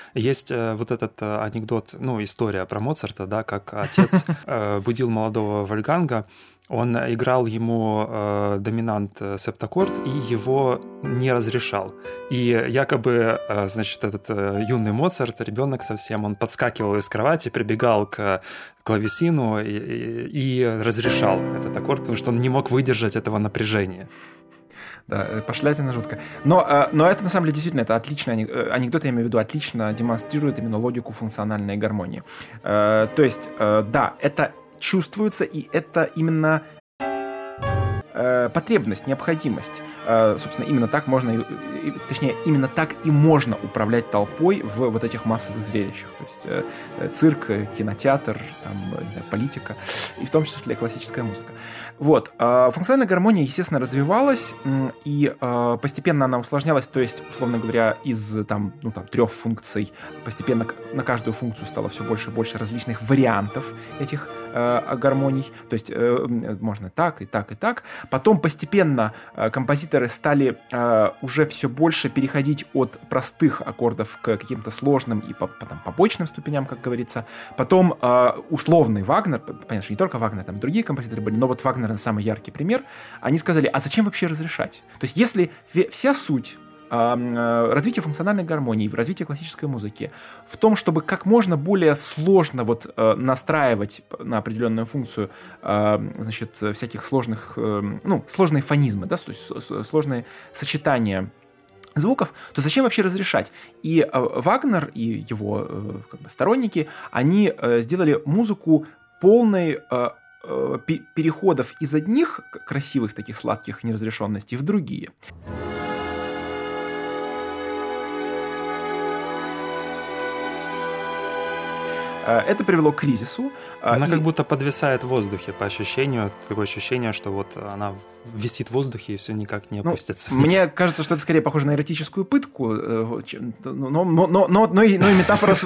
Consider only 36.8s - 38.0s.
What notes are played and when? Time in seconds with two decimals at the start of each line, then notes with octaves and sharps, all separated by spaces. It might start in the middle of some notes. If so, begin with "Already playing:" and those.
37.00 C#4 G4 E5
37.62 F#1 A2 G4 C#5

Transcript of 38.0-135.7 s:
э, потребность, необходимость. Э, собственно, именно так можно, точнее, именно так и можно управлять толпой в вот этих массовых зрелищах. То есть э, цирк, кинотеатр, там, знаю, политика, и в том числе классическая музыка. Вот. Э, функциональная гармония, естественно, развивалась, и э, постепенно она усложнялась, то есть, условно говоря, из там, ну, там, трех функций постепенно на каждую функцию стало все больше и больше различных вариантов этих э, гармоний. То есть э, можно так, и так, и так. Потом постепенно э, композиторы стали э, уже все больше переходить от простых аккордов к каким-то сложным и по, по, там, побочным ступеням, как говорится. Потом э, условный Вагнер, понятно, что не только Вагнер, там другие композиторы были, но вот Вагнер самый яркий пример, они сказали, а зачем вообще разрешать? То есть если вся суть развитие функциональной гармонии, в развитии классической музыки, в том, чтобы как можно более сложно вот э, настраивать на определенную функцию, э, значит, всяких сложных, ну, сложные фонизмы, да, то есть сложные сочетания звуков, то зачем вообще разрешать? И Вагнер и его как бы, сторонники, они сделали музыку полной переходов из одних красивых таких сладких неразрешенностей в другие. Это привело к кризису. Э, она и... как будто подвисает в воздухе по ощущению. Такое ощущение, что вот она висит в воздухе и все никак не ну, опустится. Ну, мне кажется, что это скорее похоже на эротическую пытку, э, но, но, но, но, но, и, но и метафора с...